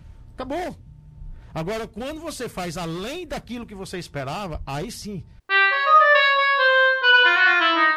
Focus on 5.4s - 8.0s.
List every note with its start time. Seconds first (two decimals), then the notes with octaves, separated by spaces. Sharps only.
5.50 G4
5.72 C#5
5.86 D#5
6.00 D5
6.14 C#5
6.37 C#5
6.59 C5
7.03 B4
7.13 B4
7.25 F4
7.35 F#4
7.46 F4
7.61 E4
7.76 D#4